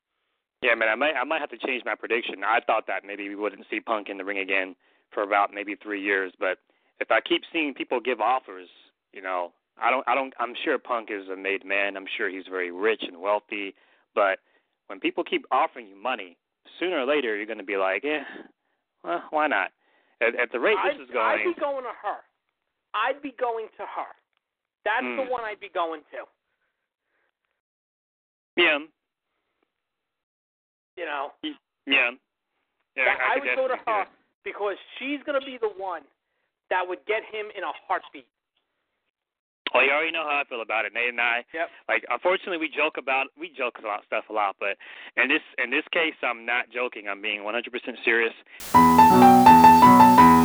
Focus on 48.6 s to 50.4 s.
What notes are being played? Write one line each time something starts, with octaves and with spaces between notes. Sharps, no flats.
E2 B5
A5
B2 F#3
G5
E2 A5
A5
B2 F#3 B5
A5
E2 B5